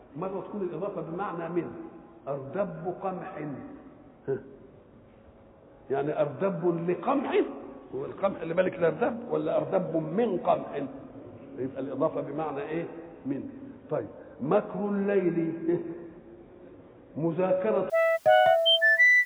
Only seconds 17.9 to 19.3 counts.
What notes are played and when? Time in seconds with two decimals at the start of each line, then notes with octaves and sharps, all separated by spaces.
17.92 E5
18.26 D#5 F#5
18.46 E5
18.66 G7
18.82 A6
18.98 B6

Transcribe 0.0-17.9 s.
مرة تكون الإضافة بمعنى من. أردب قمح. يعني أردب لقمح؟ هو القمح اللي بالك الأردب ولا أردب من قمح؟ يبقى الإضافة بمعنى إيه؟ من. طيب. مكر الليل مذاكرة